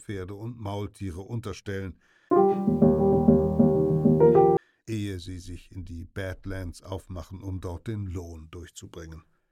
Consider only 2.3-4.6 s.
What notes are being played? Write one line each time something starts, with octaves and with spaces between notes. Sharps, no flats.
F4
G3 G4
G3
D#2
D#2
G3
D#2
D#2
G3
D#2
D#3
D#3
D#2
F3 A#4
F3 G4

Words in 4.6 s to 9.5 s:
ehe sie sich in die Badlands aufmachen, um dort den Lohn durchzubringen.